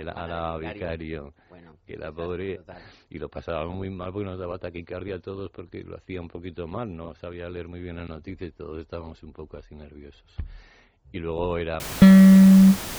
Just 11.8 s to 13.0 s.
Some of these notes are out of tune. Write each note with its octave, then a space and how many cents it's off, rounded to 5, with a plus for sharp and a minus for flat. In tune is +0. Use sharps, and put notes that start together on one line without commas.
G3 -40